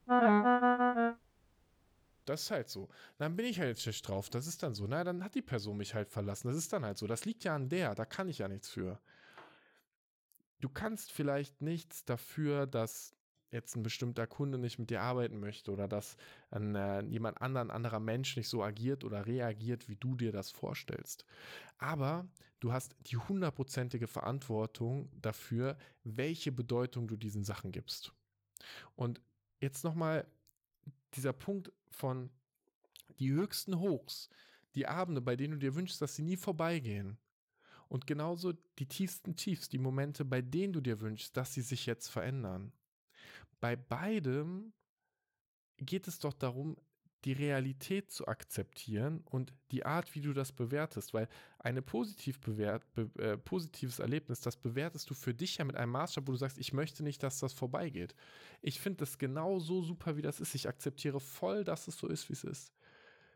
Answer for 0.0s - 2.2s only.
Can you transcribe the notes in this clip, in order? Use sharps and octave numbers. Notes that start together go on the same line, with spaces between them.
B3
A#3
G#3
B3
B3
B3
A#3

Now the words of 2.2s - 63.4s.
Das ist halt so. Dann bin ich halt jetzt schlecht drauf. Das ist dann so. Na, dann hat die Person mich halt verlassen. Das ist dann halt so. Das liegt ja an der. Da kann ich ja nichts für. Du kannst vielleicht nichts dafür, dass jetzt ein bestimmter Kunde nicht mit dir arbeiten möchte oder dass ein, äh, jemand anderen, anderer Mensch nicht so agiert oder reagiert, wie du dir das vorstellst. Aber du hast die hundertprozentige Verantwortung dafür, welche Bedeutung du diesen Sachen gibst. Und jetzt nochmal dieser Punkt von die höchsten Hochs, die Abende, bei denen du dir wünschst, dass sie nie vorbeigehen. Und genauso die tiefsten Tiefs, die Momente, bei denen du dir wünschst, dass sie sich jetzt verändern. Bei beidem geht es doch darum, die Realität zu akzeptieren und die Art, wie du das bewertest, weil ein positiv bewert, be, äh, positives Erlebnis, das bewertest du für dich ja mit einem Maßstab, wo du sagst, ich möchte nicht, dass das vorbeigeht. Ich finde das genau so super, wie das ist. Ich akzeptiere voll, dass es so ist, wie es ist.